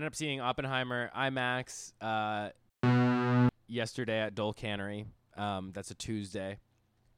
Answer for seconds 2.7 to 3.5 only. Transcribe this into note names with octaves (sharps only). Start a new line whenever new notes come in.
B2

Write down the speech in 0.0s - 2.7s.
ended up seeing Oppenheimer IMAX uh,